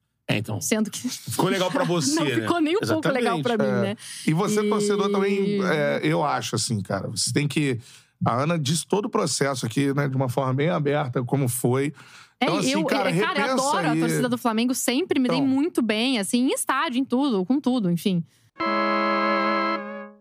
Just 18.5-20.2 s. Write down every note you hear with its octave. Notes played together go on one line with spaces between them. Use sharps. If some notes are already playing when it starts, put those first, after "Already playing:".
G#3 E4 C#5 C6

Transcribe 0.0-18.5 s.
É, então. Sendo que. Ficou legal pra você, não né? ficou nem um pouco legal pra mim, É. né? E você, E- torcedor, também, é, eu acho, assim, cara, você tem que. A Ana disse todo o processo aqui, né, de uma forma bem aberta, como foi. Então, É, assim, eu, cara, é, cara, eu adoro aí. a torcida do Flamengo, sempre me dei Então. muito bem, assim, em estádio, em tudo, com tudo, enfim.